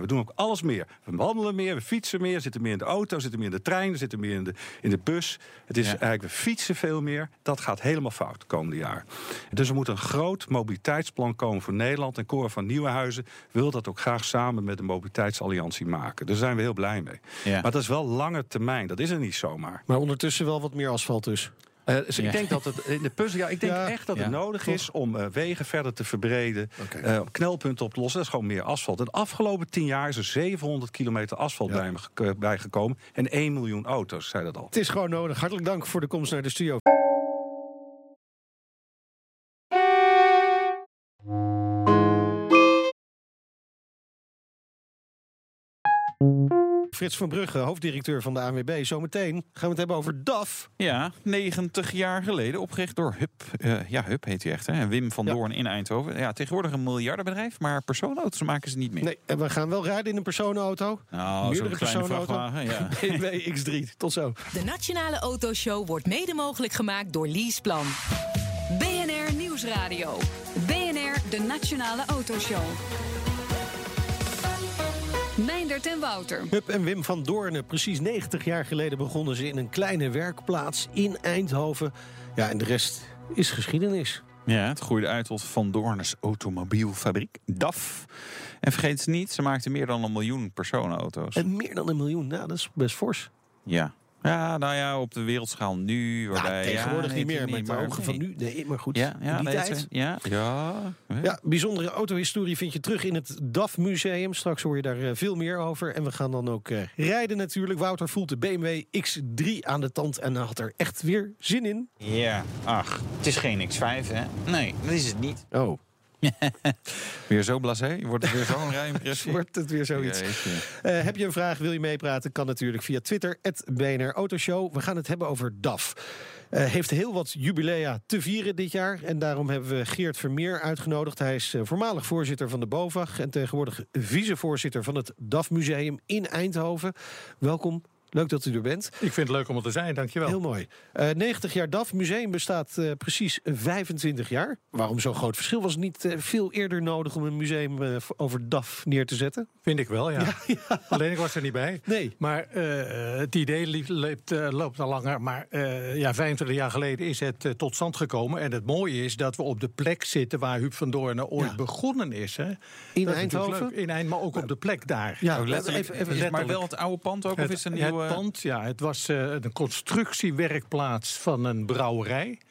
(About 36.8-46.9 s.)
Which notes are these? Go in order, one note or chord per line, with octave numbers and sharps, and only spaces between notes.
C#4 D4 C#5 D#5 G5 A5
F#4 G4
G#2
E3 G#3 C6
E4 C5 D6 D#7
G#5
C#3
F4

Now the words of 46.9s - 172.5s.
Frits van Brugge, hoofddirecteur van de ANWB. Zometeen gaan we het hebben over DAF. Ja, 90 jaar geleden opgericht door Hup. eh, ja, Hup heet hij echt, hè? En Wim van Ja. Doorn in Eindhoven. Ja, tegenwoordig een miljardenbedrijf, maar personenauto's maken ze niet meer. Nee, en we gaan wel rijden in een personenauto. Nou, personenauto. ja. BMW X3. Tot zo. De Nationale Autoshow wordt mede mogelijk gemaakt door Leaseplan. BNR Nieuwsradio. BNR, de Nationale Autoshow. Meindert en Wouter. Hup en Wim van Doornen. Precies 90 jaar geleden begonnen ze in een kleine werkplaats in Eindhoven. Ja, en de rest is geschiedenis. Ja, het groeide uit tot Van Doornes Automobielfabriek, DAF. En vergeet ze niet, ze maakten meer dan een miljoen personenauto's. En meer dan een miljoen. Nou, dat is best fors. Ja. Ja, nou ja, op de wereldschaal nu. Waarbij, ja, tegenwoordig ja, niet meer. Met de maar ogen van nu. Nee, maar goed. Ja, ja, in die nee, tijd. ja, ja. Ja, bijzondere autohistorie vind je terug in het DAF Museum. Straks hoor je daar eh, veel meer over. En we gaan dan ook eh, rijden natuurlijk. Wouter voelt de BMW X3 aan de tand en had er echt weer zin in. Ja, ach, het is geen X5, hè? Nee, dat is het niet. Oh, Weer zo blasé? Wordt het weer zo'n rijimpressie? wordt het weer zoiets. Eh, heb je een vraag, wil je meepraten? Kan natuurlijk via Twitter, BNR Autoshow. We gaan het hebben over DAF. Eh, heeft heel wat jubilea te vieren dit jaar. En daarom hebben we Geert Vermeer uitgenodigd. Hij is eh, voormalig voorzitter van de BOVAG... en tegenwoordig vicevoorzitter van het DAF Museum in Eindhoven. Welkom Leuk dat u er bent. Ik vind het leuk om er te zijn, dankjewel. Heel mooi. Eh 90 jaar DAF. Museum bestaat eh, precies 25 jaar. Waarom zo'n groot verschil? Was het niet eh, veel eerder nodig om een museum eh, over DAF neer te zetten? Vind ik wel, ja. Alleen ik was er niet bij. Nee. Maar eh, het idee liep, loopt, eh, loopt al langer. Maar eh, ja, 25 jaar geleden is het eh, tot stand gekomen. En het mooie is dat we op de plek zitten waar Huub van Doornen ooit Ja. begonnen is. Hè. In Dat is natuurlijk Eindhoven? leuk. In Eind, maar ook op de plek daar. Ja, letterlijk, even, even maar wel het oude pand ook? Of is het een het nieuwe... pand, ja, het was eh, een constructiewerkplaats van een brouwerij.